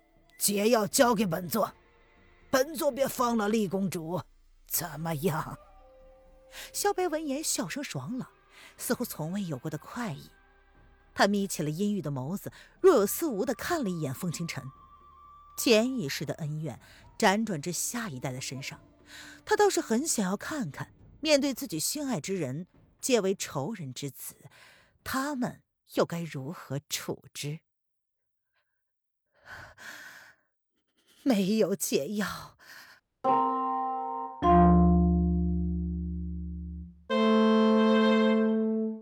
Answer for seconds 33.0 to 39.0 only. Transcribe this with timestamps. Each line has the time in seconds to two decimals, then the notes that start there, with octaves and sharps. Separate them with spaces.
33.24 C4 A#4
34.42 D2 F3 F4 F5 C6
37.11 A3 C5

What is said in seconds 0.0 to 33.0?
解药交给本座，本座便放了丽公主，怎么样？萧白闻言，笑声爽朗，似乎从未有过的快意。他眯起了阴郁的眸子，若有似无的看了一眼风清晨，潜意识的恩怨辗转至下一代的身上。他倒是很想要看看，面对自己心爱之人，皆为仇人之子，他们又该如何处之？没有解药，